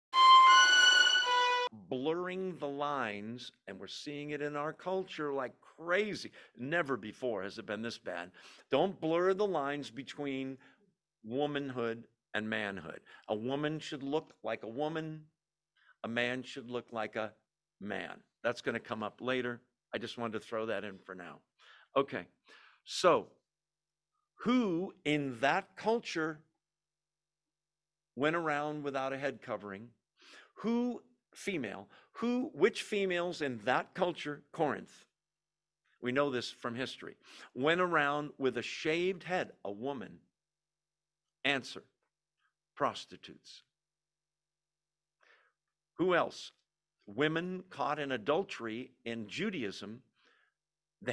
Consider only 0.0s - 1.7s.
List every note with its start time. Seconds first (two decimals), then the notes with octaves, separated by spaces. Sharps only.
0.14 C6
0.48 F#6
1.24 B4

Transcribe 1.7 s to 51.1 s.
blurring the lines, and we're seeing it in our culture like crazy. Never before has it been this bad. Don't blur the lines between womanhood and manhood. A woman should look like a woman, a man should look like a man. That's going to come up later. I just wanted to throw that in for now. Okay, so who in that culture went around without a head covering? Who, female, who, which females in that culture, Corinth, we know this from history, went around with a shaved head, a woman? Answer prostitutes. Who else? women caught in adultery in Judaism, they